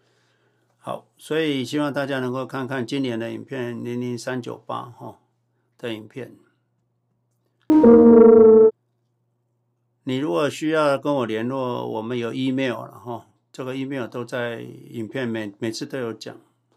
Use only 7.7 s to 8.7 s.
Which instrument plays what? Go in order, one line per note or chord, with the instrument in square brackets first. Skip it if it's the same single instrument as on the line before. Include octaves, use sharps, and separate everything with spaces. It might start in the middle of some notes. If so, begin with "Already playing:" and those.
Already playing: [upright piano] D#4
A#3
A3
A3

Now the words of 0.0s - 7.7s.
好，所以希望大家能够看看今年的影片零零三九八哈的影片。